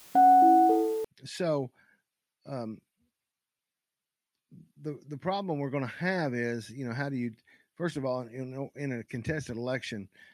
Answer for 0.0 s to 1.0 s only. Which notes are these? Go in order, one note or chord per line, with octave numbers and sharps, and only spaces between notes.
C#4 F#5
E4
A4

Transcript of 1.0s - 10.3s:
so, um, the the problem we're going to have is, you know, how do you, first of all, in, in a contested election,